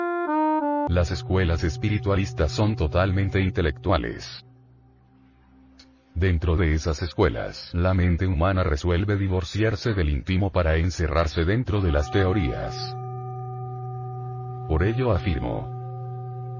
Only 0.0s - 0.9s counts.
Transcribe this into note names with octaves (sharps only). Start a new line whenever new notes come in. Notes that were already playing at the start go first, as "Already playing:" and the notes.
Already playing: F4
D#4
D4